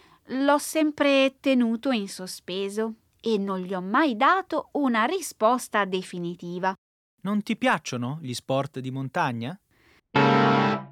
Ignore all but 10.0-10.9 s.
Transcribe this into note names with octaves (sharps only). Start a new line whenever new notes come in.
G#2 C#3 G3 A#3 E4 A4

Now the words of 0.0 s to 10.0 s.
l'ho sempre tenuto in sospeso e non gli ho mai dato una risposta definitiva. Non ti piacciono gli sport di montagna?